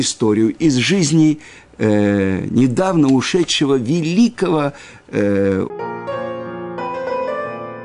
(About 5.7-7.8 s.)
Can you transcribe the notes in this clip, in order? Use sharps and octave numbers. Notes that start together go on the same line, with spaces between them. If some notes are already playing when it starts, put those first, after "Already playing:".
Already playing: F3 G#4
A#2 A#4
C#5
A#2 C5
F3
C4 B4
C5
B4
A3 C5
D5
A#2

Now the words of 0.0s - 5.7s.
историю из жизни э, недавно ушедшего великого э,